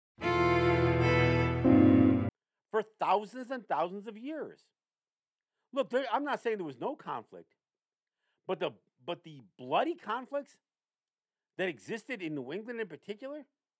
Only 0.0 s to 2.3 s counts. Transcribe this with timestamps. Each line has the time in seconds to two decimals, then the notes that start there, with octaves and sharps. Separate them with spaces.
0.22 E2 B2 F4 A4
1.01 A4 B4
1.65 G2 A#2 C4 D#4 F4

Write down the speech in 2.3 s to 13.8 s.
for thousands and thousands of years. Look, there, I'm not saying there was no conflict, but the but the bloody conflicts that existed in New England in particular,